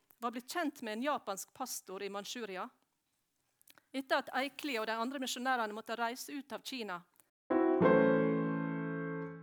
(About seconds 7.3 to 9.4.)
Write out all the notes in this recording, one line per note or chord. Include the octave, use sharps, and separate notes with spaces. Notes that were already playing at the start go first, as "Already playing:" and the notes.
C4 E4 F#4
E3 A3 C#4 C5